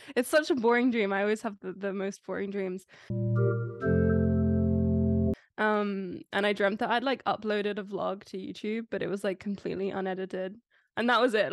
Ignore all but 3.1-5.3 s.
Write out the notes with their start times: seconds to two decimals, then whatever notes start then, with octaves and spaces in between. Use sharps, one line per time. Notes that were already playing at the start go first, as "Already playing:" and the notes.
Already playing: A#2 G3
3.36 G4 A#4
3.82 F2 C3 F3 A3 A4 C5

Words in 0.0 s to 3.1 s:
It's such a boring dream. I always have the, the most boring dreams.